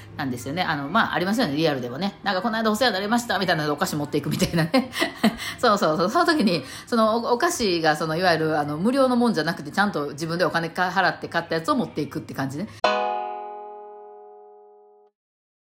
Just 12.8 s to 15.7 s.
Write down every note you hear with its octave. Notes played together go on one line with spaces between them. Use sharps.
G#3 B3 F#4 B4 G#5